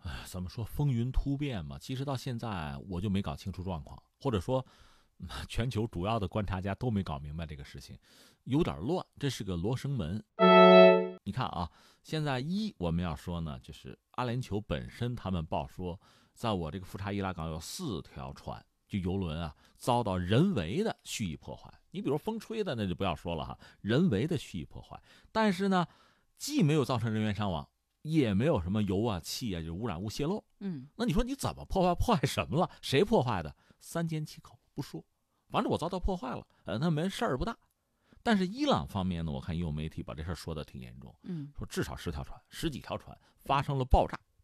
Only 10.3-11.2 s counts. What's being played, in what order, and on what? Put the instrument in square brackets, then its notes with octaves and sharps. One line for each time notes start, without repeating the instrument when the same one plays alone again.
[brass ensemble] F#3 A4 E5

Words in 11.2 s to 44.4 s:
你看啊，现在一我们要说呢，就是阿联酋本身他们报说，在我这个富查伊拉港有四条船。就游轮啊，遭到人为的蓄意破坏。你比如风吹的，那就不要说了哈，人为的蓄意破坏。但是呢，既没有造成人员伤亡，也没有什么油啊、气啊就污染物泄漏。嗯，那你说你怎么破坏？破坏什么了？谁破坏的？三缄其口不说。反正我遭到破坏了，呃，那没事儿不大。但是伊朗方面呢，我看也有媒体把这事儿说的挺严重。嗯，说至少十条船、十几条船发生了爆炸，